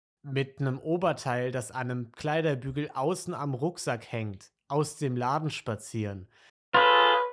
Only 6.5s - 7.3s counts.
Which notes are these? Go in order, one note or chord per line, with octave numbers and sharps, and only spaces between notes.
F4 G#4 A4 B4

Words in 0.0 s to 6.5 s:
mit einem Oberteil, das an einem Kleiderbügel außen am Rucksack hängt, aus dem Laden spazieren,